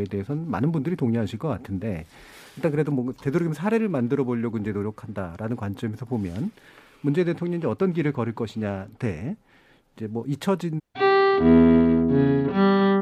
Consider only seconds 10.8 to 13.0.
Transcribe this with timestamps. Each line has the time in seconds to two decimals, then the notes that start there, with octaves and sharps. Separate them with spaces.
10.97 G4
11.42 E2
12.10 C#3
12.52 G3